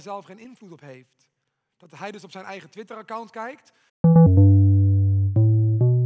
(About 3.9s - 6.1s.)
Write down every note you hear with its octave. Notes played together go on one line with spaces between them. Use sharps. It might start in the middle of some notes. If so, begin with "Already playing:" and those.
E3
E3
F#2
G2
A2
B2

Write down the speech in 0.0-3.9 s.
zelf geen invloed op heeft. Dat hij dus op zijn eigen Twitter-account kijkt